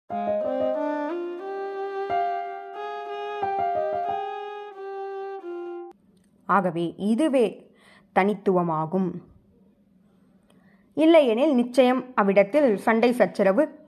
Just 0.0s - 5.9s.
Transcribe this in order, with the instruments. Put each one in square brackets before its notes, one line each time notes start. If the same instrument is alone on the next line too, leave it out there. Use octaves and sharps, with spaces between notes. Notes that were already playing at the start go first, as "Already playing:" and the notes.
[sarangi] G#3 [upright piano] F5
[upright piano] D#5
[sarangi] C4 [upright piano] D5
[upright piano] D#5
[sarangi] D4
F4
G4
[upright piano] F5
[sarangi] G#4
G#4
[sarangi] G4 [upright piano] G5
[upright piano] F5
D#5
F5
[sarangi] G#4 [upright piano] G5
[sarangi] G4
F4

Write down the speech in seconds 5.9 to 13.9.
ஆகவே இதுவே தனித்துவமாகும். இல்லையெனில் நிச்சயம் அவ்விடத்தில் சண்டை சச்சரவு